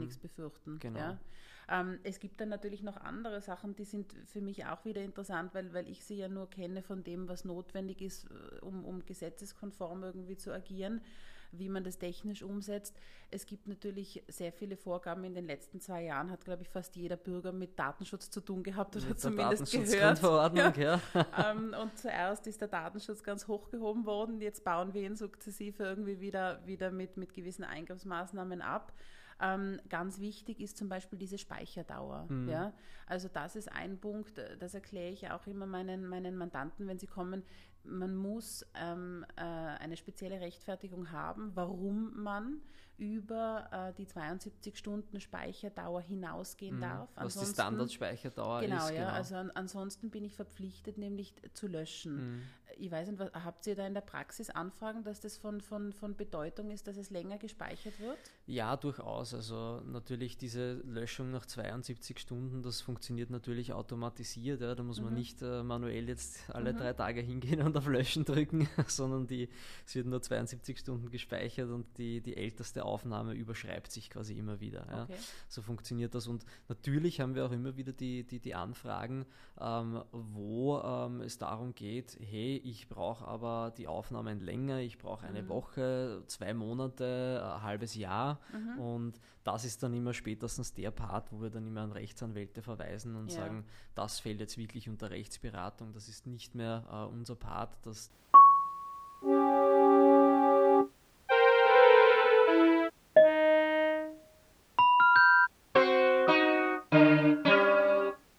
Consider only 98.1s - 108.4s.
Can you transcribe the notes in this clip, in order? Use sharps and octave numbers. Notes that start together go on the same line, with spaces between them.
C#6
C#4 G4
A#4 C5 G5
A4 B4
E4
D#4 D#5
B5
F6
G6
C4 F#4 C5
D#4 F#4
D3
G3 C#4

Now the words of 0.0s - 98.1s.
nichts befürchten. Genau. Ja. Ähm, es gibt dann natürlich noch andere Sachen, die sind für mich auch wieder interessant, weil, weil ich sie ja nur kenne von dem, was notwendig ist, äh, um, um gesetzeskonform irgendwie zu agieren wie man das technisch umsetzt. Es gibt natürlich sehr viele Vorgaben. In den letzten zwei Jahren hat, glaube ich, fast jeder Bürger mit Datenschutz zu tun gehabt oder mit zumindest gehört. Ja. ja. ähm, und zuerst ist der Datenschutz ganz hochgehoben worden. Jetzt bauen wir ihn sukzessive irgendwie wieder, wieder mit, mit gewissen Eingriffsmaßnahmen ab. Ähm, ganz wichtig ist zum Beispiel diese Speicherdauer. Mhm. Ja? Also das ist ein Punkt, das erkläre ich auch immer meinen, meinen Mandanten, wenn sie kommen man muss ähm, äh, eine spezielle Rechtfertigung haben, warum man über äh, die 72 Stunden Speicherdauer hinausgehen mhm. darf. Was die Standardspeicherdauer genau, ist. Ja, genau, also an, ansonsten bin ich verpflichtet, nämlich zu löschen. Mhm. Ich weiß nicht, was, habt ihr da in der Praxis Anfragen, dass das von, von, von Bedeutung ist, dass es länger gespeichert wird? Ja, durchaus. Also natürlich diese Löschung nach 72 Stunden, das funktioniert natürlich automatisiert. Ja. Da muss man mhm. nicht äh, manuell jetzt alle mhm. drei Tage hingehen und auf Löschen drücken, sondern die, es wird nur 72 Stunden gespeichert und die, die älteste Aufnahme überschreibt sich quasi immer wieder. Ja. Okay. So funktioniert das. Und natürlich haben wir auch immer wieder die, die, die Anfragen, ähm, wo ähm, es darum geht, hey, ich brauche aber die Aufnahmen länger, ich brauche eine mhm. Woche, zwei Monate, ein halbes Jahr. Mhm. Und das ist dann immer spätestens der Part, wo wir dann immer an Rechtsanwälte verweisen und ja. sagen, das fällt jetzt wirklich unter Rechtsberatung, das ist nicht mehr äh, unser Part, das,